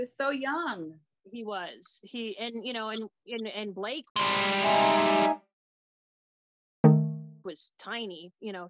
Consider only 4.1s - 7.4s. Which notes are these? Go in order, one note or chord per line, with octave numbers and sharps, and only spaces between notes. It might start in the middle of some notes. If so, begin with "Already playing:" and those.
G3 G#3
D#4 E5 G#5
D#3 A3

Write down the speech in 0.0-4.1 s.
was so young. He was. He and you know, and and, and Blake